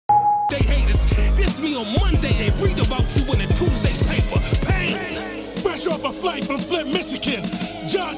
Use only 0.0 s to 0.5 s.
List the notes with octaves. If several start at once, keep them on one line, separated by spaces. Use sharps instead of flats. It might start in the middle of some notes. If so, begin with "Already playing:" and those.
G#5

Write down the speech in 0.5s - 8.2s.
they haters. This me on Monday, they read about you in a Tuesday paper. Pain. Fresh off a flight from Flint, Michigan. John